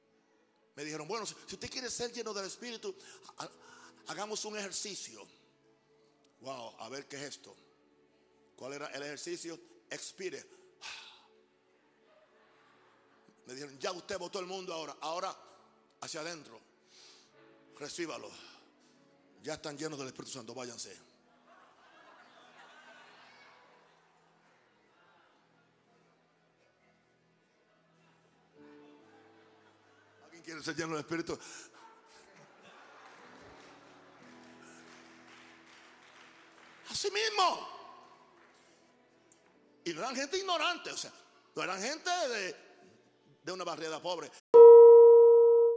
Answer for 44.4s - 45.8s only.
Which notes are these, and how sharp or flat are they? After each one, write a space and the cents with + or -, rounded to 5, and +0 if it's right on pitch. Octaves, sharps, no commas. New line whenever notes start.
A#4 +0 B5 -45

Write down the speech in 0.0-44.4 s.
Me dijeron, bueno, si usted quiere ser lleno del Espíritu, hagamos un ejercicio. Wow, a ver qué es esto. ¿Cuál era el ejercicio? Expire. Me dijeron, ya usted votó el mundo ahora, ahora hacia adentro recíbalo. Ya están llenos del Espíritu Santo, váyanse. ¿Alguien quiere ser lleno del Espíritu? Así mismo. Y no eran gente ignorante, o sea, no eran gente de, de una barriada pobre.